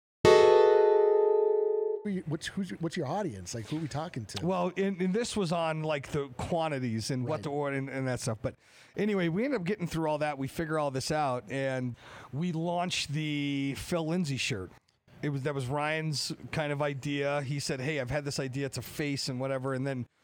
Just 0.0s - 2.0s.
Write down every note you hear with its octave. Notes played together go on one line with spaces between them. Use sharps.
F#4 G#4 A4 B4 D#5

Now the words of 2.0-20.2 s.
Are you, what's who's what's your audience? Like who are we talking to? Well, and, and this was on like the quantities and what Right. to order and, and that stuff. But anyway, we ended up getting through all that. We figure all this out, and we launched the Phil Lindsay shirt. It was that was Ryan's kind of idea. He said, "Hey, I've had this idea. It's a face and whatever." And then